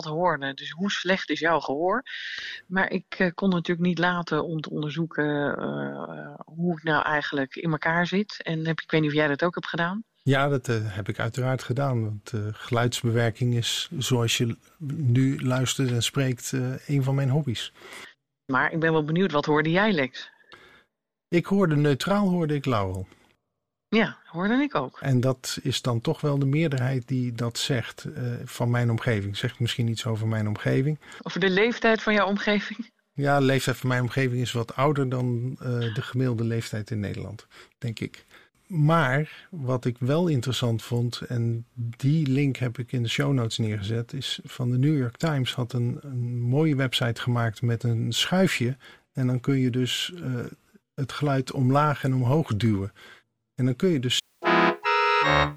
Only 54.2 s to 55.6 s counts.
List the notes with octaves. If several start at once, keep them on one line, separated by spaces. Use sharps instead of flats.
F3 G#3 B3 E4
G#4 A#4 B4 E6
D2 C5 C#5 A#6